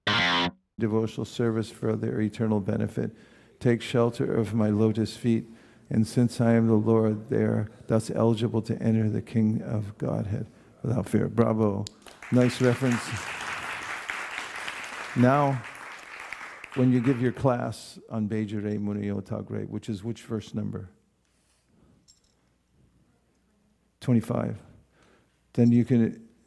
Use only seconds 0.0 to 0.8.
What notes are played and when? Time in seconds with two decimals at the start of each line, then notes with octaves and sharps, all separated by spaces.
0.07 G#2
0.13 A#2
0.18 F2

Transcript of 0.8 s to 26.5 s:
devotional service for their eternal benefit take shelter of my lotus feet. And since I am the Lord, they are thus eligible to enter the King of Godhead without fear. Bravo. Nice reference. Now, when you give your class on Bejare Muniyotagre, which is which verse number? 25 then you can